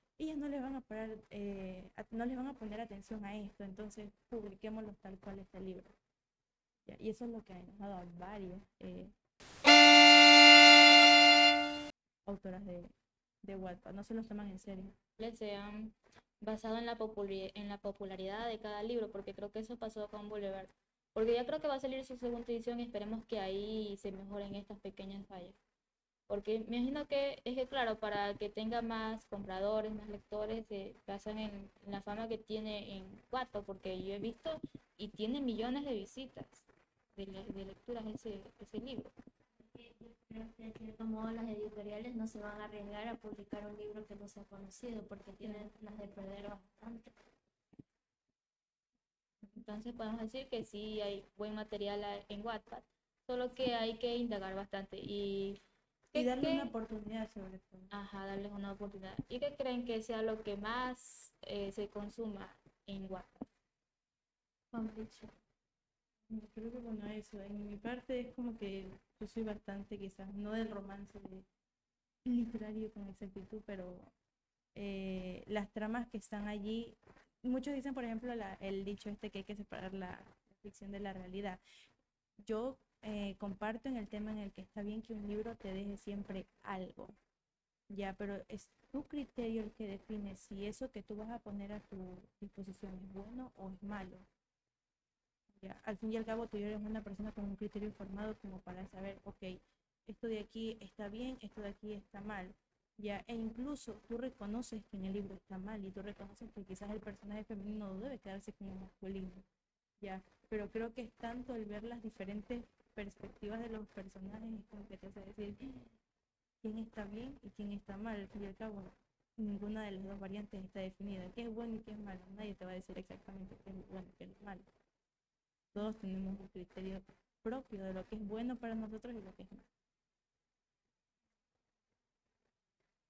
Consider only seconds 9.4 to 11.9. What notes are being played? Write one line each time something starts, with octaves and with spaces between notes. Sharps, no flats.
D4 F5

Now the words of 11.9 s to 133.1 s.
autoras de, de Wattpad, no se los toman en serio. les sean basado en la, popularidad de cada libro, porque creo que eso pasó con Boulevard. Porque ya creo que va a salir su segunda edición y esperemos que ahí se mejoren estas pequeñas fallas. Porque me imagino que es que, claro, para que tenga más compradores, más lectores, se basan en, la fama que tiene en Wattpad, porque yo he visto y tiene millones de visitas de, de lecturas ese, ese libro. Creo que de cierto modo las editoriales no se van a arriesgar a publicar un libro que no sea conocido porque tienen las de perder bastante. Entonces podemos decir que sí hay buen material en Wattpad, solo que hay que indagar bastante y... Y ¿qué- darle qué- una oportunidad sobre todo. Ajá, darles una oportunidad. ¿Y qué creen que sea lo que más eh, se consuma en Wattpad? Yo Creo que bueno, eso, en mi parte es como que yo soy bastante quizás, no del romance literario con exactitud, pero eh, las tramas que están allí, muchos dicen, por ejemplo, la- el dicho este que hay que separar la, la ficción de la realidad. Yo eh, comparto en el tema en el que está bien que un libro te deje siempre algo, ya, pero es tu criterio el que define si eso que tú vas a poner a tu disposición es bueno o es malo. Ya, al fin y al cabo tú eres una persona con un criterio formado como para saber, ok, esto de aquí está bien, esto de aquí está mal. Ya, e incluso tú reconoces que en el libro está mal y tú reconoces que quizás el personaje femenino no debe quedarse con el masculino. Ya, pero creo que es tanto el ver las diferentes perspectivas de los personajes es como que te hace decir quién está bien y quién está mal. Al fin y al cabo, ninguna de las dos variantes está definida. ¿Qué es bueno y qué es malo? Nadie te va a decir exactamente qué es bueno y qué es malo todos tenemos un criterio propio de lo que es bueno para nosotros y lo que es malo.